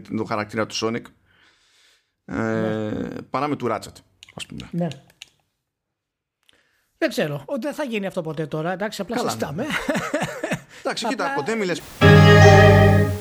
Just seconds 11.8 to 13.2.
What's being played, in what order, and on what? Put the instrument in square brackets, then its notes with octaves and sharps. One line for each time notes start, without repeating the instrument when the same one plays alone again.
[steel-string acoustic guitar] G2 D#3 C#4 [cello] G#4 D#5 [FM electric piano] D6 E6 G#6
[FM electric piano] G1 G4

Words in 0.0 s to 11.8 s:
το χαρακτήρα του Sonic ε, παρά με του Ratchet ας πούμε. Ναι. Δεν ξέρω. Ότι δεν θα γίνει αυτό ποτέ τώρα. Εντάξει, απλά Καλά, συζητάμε. Εντάξει, κοίτα, Απλά- ποτέ μιλες